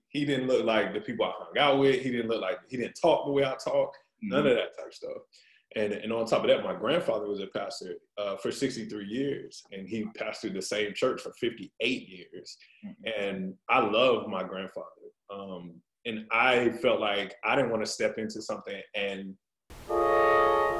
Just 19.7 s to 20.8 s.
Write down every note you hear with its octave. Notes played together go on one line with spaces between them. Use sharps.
F4 G#4 A4 C#5 D#5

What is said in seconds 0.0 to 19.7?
He didn't look like the people I hung out with. He didn't look like he didn't talk the way I talk. None of that type stuff. And and on top of that, my grandfather was a pastor uh, for 63 years, and he pastored the same church for 58 years. Mhm. And I love my grandfather. Um, and I felt like I didn't want to step into something and